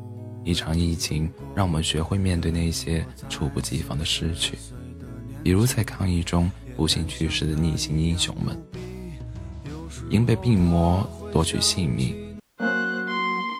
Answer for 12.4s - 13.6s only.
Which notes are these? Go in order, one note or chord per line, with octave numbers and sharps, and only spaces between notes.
F#3 A#3 C#4 C5 F#6
C6